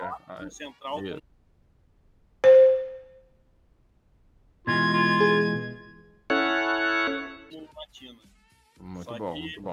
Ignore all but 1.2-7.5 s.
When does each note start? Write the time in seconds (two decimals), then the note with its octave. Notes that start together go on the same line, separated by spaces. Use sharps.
2.44 C5
4.67 B2 E3 G#3 F4 G#6
4.94 F4
5.20 G#4
6.30 C#4 E4 A4 C#5 F#5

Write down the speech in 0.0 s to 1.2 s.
Norte, ah, Central isso.